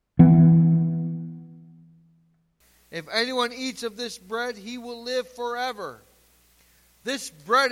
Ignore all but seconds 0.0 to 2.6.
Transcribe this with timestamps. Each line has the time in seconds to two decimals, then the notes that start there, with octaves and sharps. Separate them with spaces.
0.19 E3 B3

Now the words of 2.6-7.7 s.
If anyone eats of this bread, he will live forever. This bread